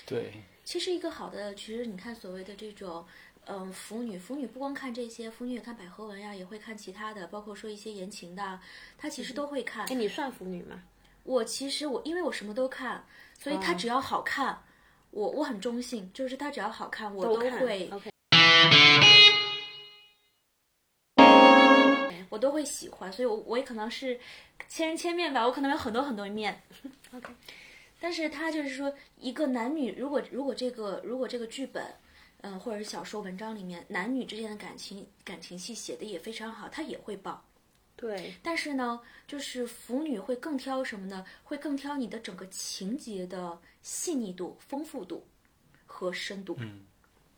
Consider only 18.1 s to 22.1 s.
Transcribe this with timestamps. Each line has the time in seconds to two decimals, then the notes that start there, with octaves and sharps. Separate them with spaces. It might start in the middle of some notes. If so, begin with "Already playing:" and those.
18.33 E3
18.72 D3
19.03 G#4
21.18 G#3 A#3 C4 C#4 D#4 C#5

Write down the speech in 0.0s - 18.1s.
对，其实一个好的，其实你看所谓的这种，嗯，腐女，腐女不光看这些，腐女也看百合文呀，也会看其他的，包括说一些言情的，她其实都会看。哎，你算腐女吗？我其实我因为我什么都看，所以他只要好看，我我很中性，就是他只要好看，我都会，